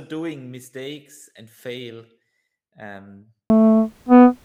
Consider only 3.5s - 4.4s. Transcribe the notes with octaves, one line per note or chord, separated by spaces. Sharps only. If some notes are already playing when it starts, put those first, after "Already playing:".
Already playing: A3
B3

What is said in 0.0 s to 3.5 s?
doing mistakes and fail um,